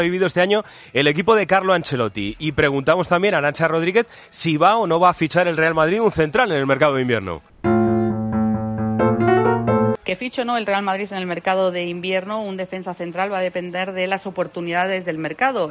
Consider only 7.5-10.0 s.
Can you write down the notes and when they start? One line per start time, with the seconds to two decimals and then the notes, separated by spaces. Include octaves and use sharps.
7.64 A2 F4
7.87 A2
8.10 A2
8.32 A2
8.54 A2
8.78 A2
8.99 A#2 A4 C5
9.20 A#2 F4
9.28 F#4
9.37 A4
9.44 A#2 F#4 A#4
9.67 A2 A4 C5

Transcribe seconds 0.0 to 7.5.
ha vivido este año el equipo de Carlo Ancelotti. Y preguntamos también a Nacha Rodríguez si va o no va a fichar el Real Madrid un central en el mercado de invierno.